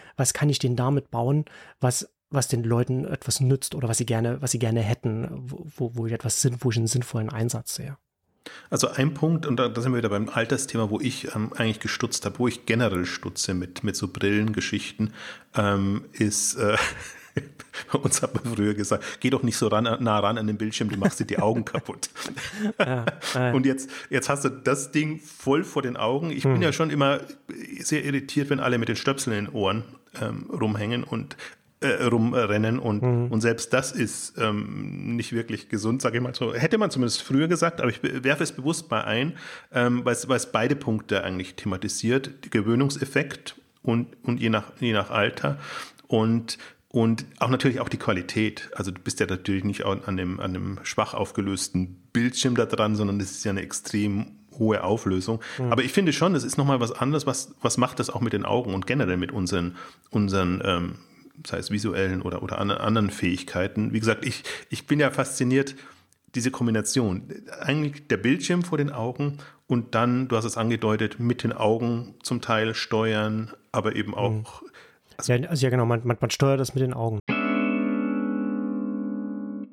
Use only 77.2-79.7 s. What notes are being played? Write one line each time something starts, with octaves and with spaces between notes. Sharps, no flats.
G#3 B3 C#4 D4 E5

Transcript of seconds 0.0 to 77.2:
was kann ich denn damit bauen, was was den Leuten etwas nützt oder was sie gerne, was sie gerne hätten, wo, wo ich etwas sinn, wo ich einen sinnvollen Einsatz sehe. Also ein Punkt, und da, da sind wir wieder beim Altersthema, wo ich ähm, eigentlich gestutzt habe, wo ich generell stutze mit, mit so Brillengeschichten, ähm, ist, äh, bei uns hat man früher gesagt, geh doch nicht so ran, nah ran an den Bildschirm, du machst dir die Augen kaputt. ja, ja. Und jetzt, jetzt hast du das Ding voll vor den Augen. Ich hm. bin ja schon immer sehr irritiert, wenn alle mit den Stöpseln in den Ohren ähm, rumhängen und äh, rumrennen und, mhm. und selbst das ist ähm, nicht wirklich gesund, sage ich mal so. Hätte man zumindest früher gesagt, aber ich werfe es bewusst mal ein, ähm, weil es beide Punkte eigentlich thematisiert, Gewöhnungseffekt und, und je, nach, je nach Alter und und auch natürlich auch die Qualität. Also du bist ja natürlich nicht an dem, an dem schwach aufgelösten Bildschirm da dran, sondern es ist ja eine extrem hohe Auflösung. Mhm. Aber ich finde schon, es ist nochmal was anderes, was, was macht das auch mit den Augen und generell mit unseren, unseren ähm, sei es visuellen oder, oder anderen Fähigkeiten. Wie gesagt, ich, ich bin ja fasziniert, diese Kombination. Eigentlich der Bildschirm vor den Augen und dann, du hast es angedeutet, mit den Augen zum Teil steuern, aber eben auch. Mhm. Also, ja, also ja, genau, man, man, man steuert das mit den Augen.